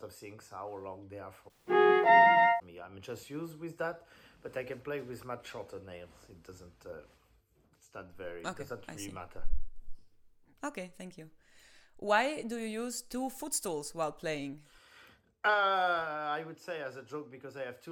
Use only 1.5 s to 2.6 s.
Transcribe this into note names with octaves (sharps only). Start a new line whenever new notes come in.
F#4 G#4
F5 A#5